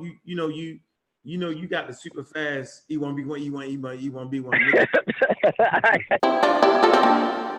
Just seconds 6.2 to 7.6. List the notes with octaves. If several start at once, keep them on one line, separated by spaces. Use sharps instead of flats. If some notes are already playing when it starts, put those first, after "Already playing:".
C4 E4
D4 F4
E4 G4
F4 A4
C4
A#3 D4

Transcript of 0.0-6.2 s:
You you know you you know you got the super fast E one B one E one E one E one B one.